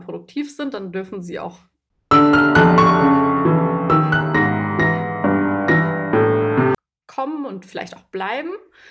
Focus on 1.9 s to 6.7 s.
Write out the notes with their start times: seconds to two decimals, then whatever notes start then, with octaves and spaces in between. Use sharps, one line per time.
2.11 D3 E6
2.33 F6
2.55 F2 F#6
2.78 C#6
3.00 C#3
3.45 E3
3.90 D#3 E6
4.12 F#6
4.34 G#2 A#6
4.79 E3 A#6
5.24 G2
5.68 E3 A#6
6.13 A2
6.57 C3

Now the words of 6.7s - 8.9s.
kommen und vielleicht auch bleiben.